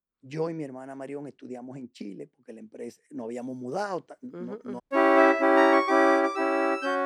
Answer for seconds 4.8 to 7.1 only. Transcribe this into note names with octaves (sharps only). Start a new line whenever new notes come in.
C#4 E4 G4 C#5
E5
C#4 E4 G4
A#5
C#6
C#4 E4 G4 D6
D6
C#4 E4 G4 E6
C#4 F#4 G6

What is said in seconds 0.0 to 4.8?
yo y mi hermana Marión estudiamos en Chile porque la empresa no habíamos mudado, no,